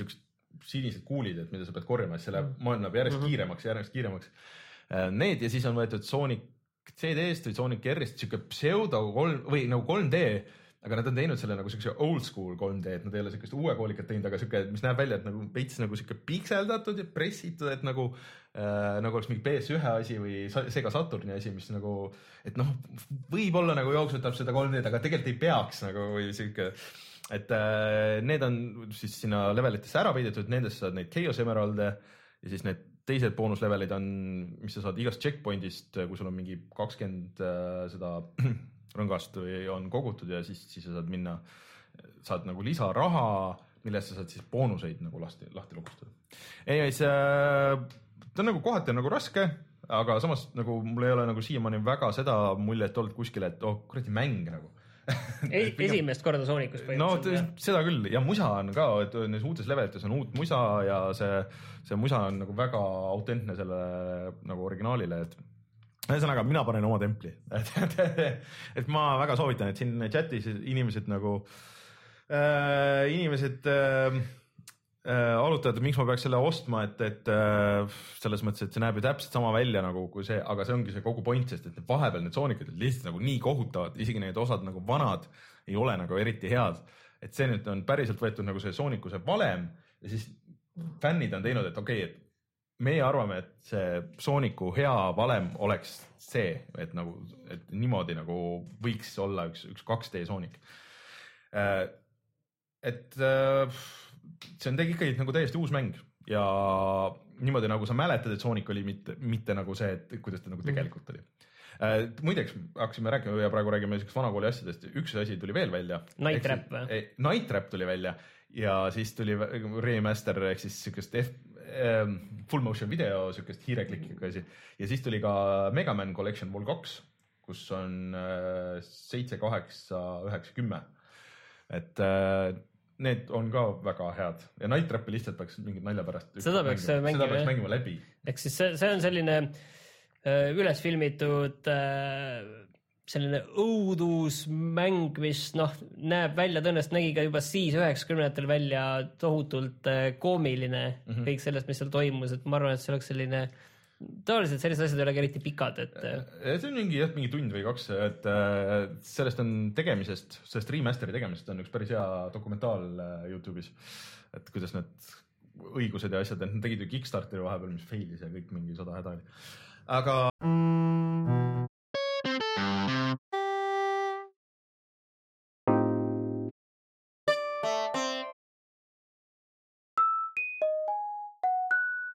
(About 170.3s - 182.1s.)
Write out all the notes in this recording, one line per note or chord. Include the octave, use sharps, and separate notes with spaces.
E3
B2
C#5
C4
A4
G2
C3
G4
A2 C4 D#4 F4 G4
D5
A3
C4
E6
D#7
D#5
G#5
F#5
F#6